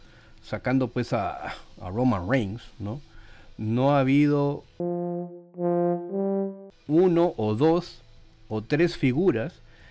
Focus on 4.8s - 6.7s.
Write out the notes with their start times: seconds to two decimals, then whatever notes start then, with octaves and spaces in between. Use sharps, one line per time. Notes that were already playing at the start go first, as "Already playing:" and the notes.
Already playing: F3
5.57 F3
6.10 G3